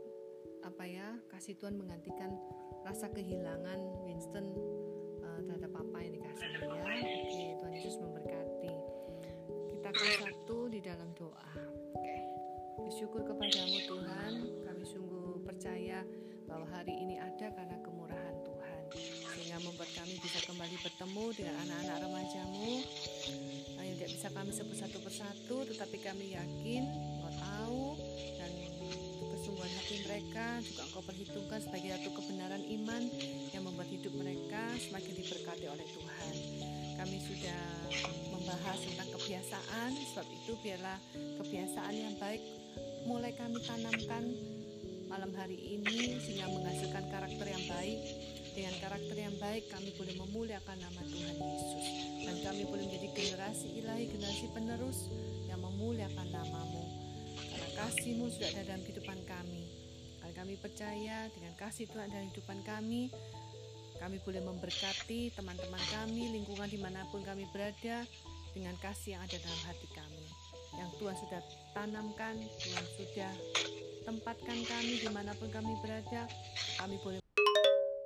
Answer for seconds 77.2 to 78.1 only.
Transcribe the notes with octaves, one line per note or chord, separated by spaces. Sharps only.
G#4
C6
D#5
C#5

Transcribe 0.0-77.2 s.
apa ya kasih Tuhan menggantikan rasa kehilangan Winston eh, terhadap apa yang dikasih ya. Oke, Tuhan Yesus memberkati. Kita akan satu di dalam doa. Bersyukur kepadamu Tuhan, kami sungguh percaya bahwa hari ini ada karena Tuhan sehingga membuat kami bisa kembali bertemu dengan anak-anak remajamu. Nah, yang tidak bisa kami sebut satu persatu tetapi kami yakin engkau tahu dan kesungguhan hati mereka juga engkau perhitungkan sebagai satu kebenaran iman yang membuat hidup mereka semakin diberkati oleh Tuhan. Kami sudah membahas tentang kebiasaan sebab itu biarlah kebiasaan yang baik mulai kami tanamkan malam hari ini sehingga menghasilkan karakter yang baik dengan karakter yang baik kami boleh memuliakan nama Tuhan Yesus. Dan kami boleh menjadi generasi ilahi generasi penerus yang memuliakan namamu. Karena kasihmu sudah ada dalam kehidupan kami. Dan kami percaya dengan kasih Tuhan dalam kehidupan kami. Kami boleh memberkati teman-teman kami lingkungan di mana pun kami berada dengan kasih yang ada dalam hati kami. Yang Tuhan sudah tanamkan Tuhan sudah tempatkan kami di mana pun kami berada kami boleh